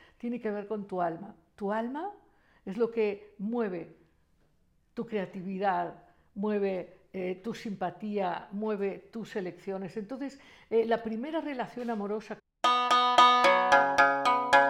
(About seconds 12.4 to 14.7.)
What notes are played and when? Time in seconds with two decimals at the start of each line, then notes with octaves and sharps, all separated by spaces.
12.64 B3
12.91 B3
13.18 B3
13.44 F#3
13.72 C#3
13.98 C#3
14.25 B3
14.53 C#3